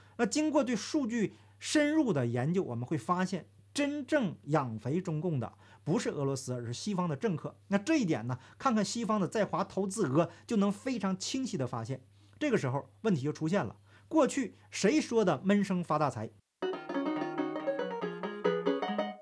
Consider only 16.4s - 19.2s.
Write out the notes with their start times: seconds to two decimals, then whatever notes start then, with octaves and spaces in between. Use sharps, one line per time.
16.62 F#4
16.73 D#3 F4
16.89 F4
16.94 C#4
17.06 D#4 F#4
17.16 D#3 F4
17.38 C#4 D#4 F#4
17.56 D#3 D#5
17.67 C#5
17.79 F#3 B4
17.91 A#4
18.01 F3 F4 G#4
18.23 G#3 F4 G#4
18.44 F3 G#4 B4
18.66 C#4 G#4 B4
18.82 D#5 F#5
18.88 G#3
18.98 D#5 F#5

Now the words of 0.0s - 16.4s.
那经过对数据深入的研究，我们会发现，真正养肥中共的不是俄罗斯，而是西方的政客。那这一点呢，看看西方的在华投资额，就能非常清晰的发现。这个时候，问题就出现了：过去谁说的闷声发大财？